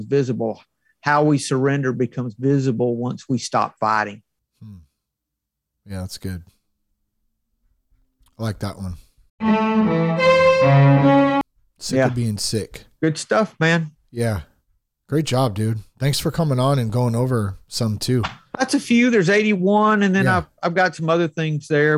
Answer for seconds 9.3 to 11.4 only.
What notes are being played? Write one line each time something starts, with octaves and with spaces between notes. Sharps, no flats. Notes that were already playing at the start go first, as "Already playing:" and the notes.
A3
E3
C5
C#3
C#4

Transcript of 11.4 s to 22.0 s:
Sick yeah. of being sick. Good stuff, man. Yeah. Great job, dude. Thanks for coming on and going over some too. That's a few. There's 81, and then yeah. I've, I've got some other things there.